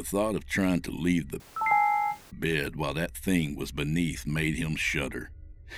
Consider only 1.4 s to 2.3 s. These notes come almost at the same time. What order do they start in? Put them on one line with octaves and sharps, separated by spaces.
E6 A5 C7 G#5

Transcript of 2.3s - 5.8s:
bed while that thing was beneath made him shudder.